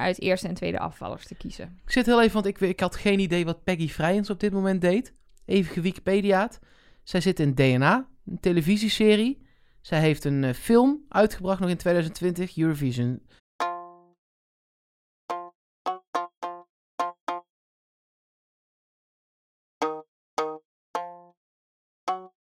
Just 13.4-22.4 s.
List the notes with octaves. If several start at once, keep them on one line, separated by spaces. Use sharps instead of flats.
F3 F4
F3 F4
F#3 F#4
F3 F4
F3 F4
F3 F4
F3 F4
D#3 D#4
D#3 D#4
F3 F4
F#3 F#4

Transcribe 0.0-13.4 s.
uit eerste en tweede afvallers te kiezen. Ik zit heel even, want ik, ik had geen idee wat Peggy Vrijens op dit moment deed. Even gewikipediaat. Zij zit in DNA, een televisieserie. Zij heeft een eh, film uitgebracht nog in 2020, Eurovision